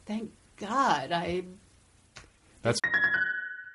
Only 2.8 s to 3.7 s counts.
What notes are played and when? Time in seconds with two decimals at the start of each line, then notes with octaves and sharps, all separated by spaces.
2.84 A#6
2.94 G#6
3.04 G#6
3.14 F#6